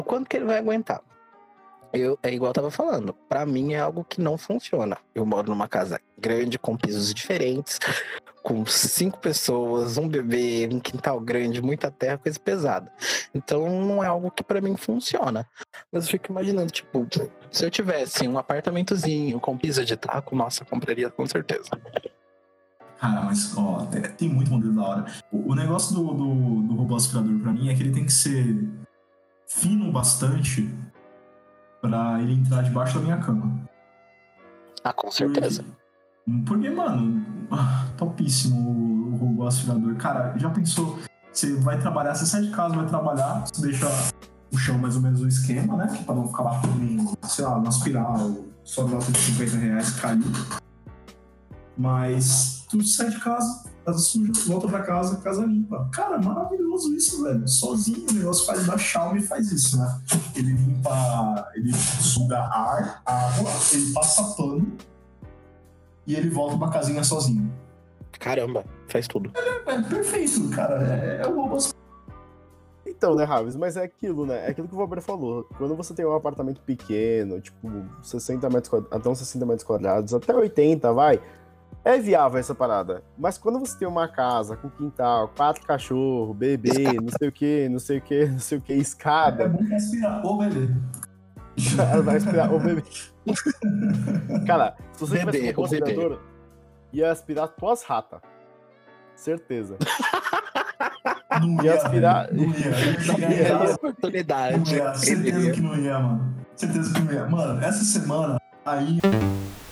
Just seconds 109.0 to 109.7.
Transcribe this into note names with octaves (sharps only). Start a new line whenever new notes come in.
G3
A2
G2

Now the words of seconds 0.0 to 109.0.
quanto que ele vai aguentar? Eu, é igual eu tava falando, para mim é algo que não funciona. Eu moro numa casa grande, com pisos diferentes, com cinco pessoas, um bebê, um quintal grande, muita terra, coisa pesada. Então não é algo que para mim funciona. Mas eu fico imaginando, tipo, se eu tivesse um apartamentozinho com piso de taco, nossa, compraria com certeza. Cara, mas ó, tem muito modelo da hora. O, o negócio do, do, do robô aspirador pra mim é que ele tem que ser fino bastante para ele entrar debaixo da minha cama. Ah, com certeza. Porque porque, mano, topíssimo o robô aspirador. Cara, já pensou? Você vai trabalhar, você sai de casa, vai trabalhar, você deixa o chão mais ou menos o esquema, né? Pra não ficar batendo, sei lá, uma espiral, só nota de 50 reais cair. Mas tu sai de casa, casa suja, volta pra casa, casa limpa. Cara, maravilhoso isso, velho. Sozinho o negócio faz da Xiaomi e faz isso, né? Ele limpa, ele suga ar, água, ele passa pano e ele volta pra casinha sozinho. Caramba, faz tudo. É, é perfeito, cara. É, é o robô. Então, né, Raves, mas é aquilo, né? É aquilo que o Valber falou. Quando você tem um apartamento pequeno, tipo, 60 metros quadrados, até uns 60 metros quadrados, até 80, vai. É viável essa parada. Mas quando você tem uma casa com quintal, quatro cachorros, bebê, não sei o que, não sei o que, não sei o que, escada. É bom aspirar o bebê. Ela vai aspirar o bebê. Cara, se você bebê, tivesse um aspirador, ia aspirar tuas ratas. Certeza. Não ia, aspirar. Não ia. Não ia. oportunidade. Não ia. Certeza que não ia, mano. Certeza que não ia. Mano, essa semana, aí